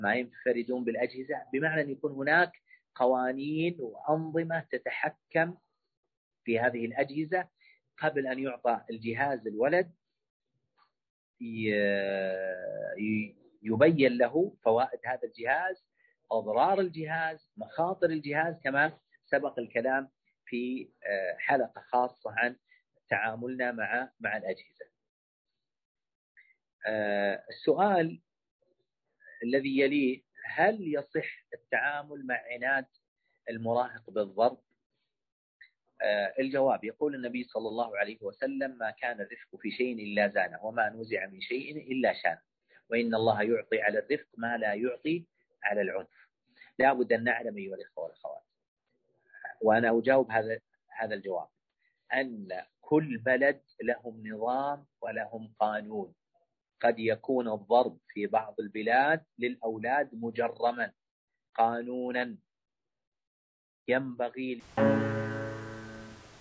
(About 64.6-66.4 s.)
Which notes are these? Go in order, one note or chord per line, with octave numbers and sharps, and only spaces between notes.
A2 C#3